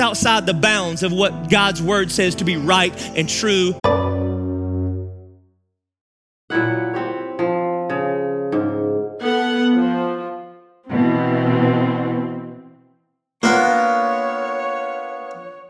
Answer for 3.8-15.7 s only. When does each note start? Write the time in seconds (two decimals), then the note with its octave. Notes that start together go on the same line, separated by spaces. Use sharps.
3.84 F#2 B4 D5
6.50 A#2 F#3 E4 F#5
6.94 C4 G4 C#5
7.39 F3
7.90 C#3
8.52 G#2
9.21 B3 A4 F#5
9.74 F3
10.90 B2 E3 C4
13.43 A#3 B3 D4 F4 C#5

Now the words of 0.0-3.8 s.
outside the bounds of what God's word says to be right and true